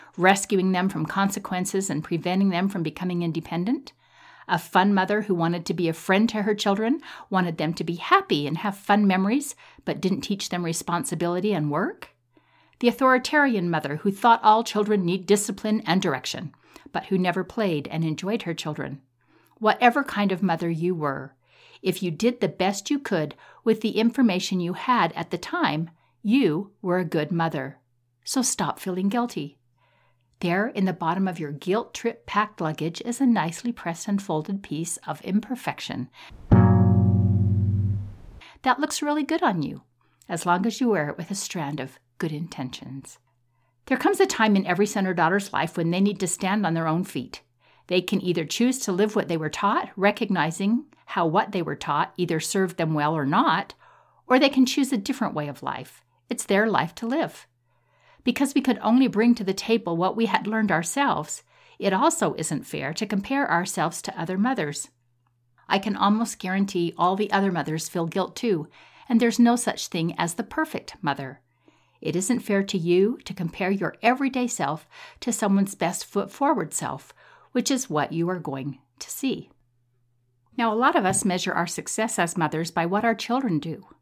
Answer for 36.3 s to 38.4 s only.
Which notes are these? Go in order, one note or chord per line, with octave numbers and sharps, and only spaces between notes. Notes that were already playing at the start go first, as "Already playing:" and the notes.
G2 A#2 F#3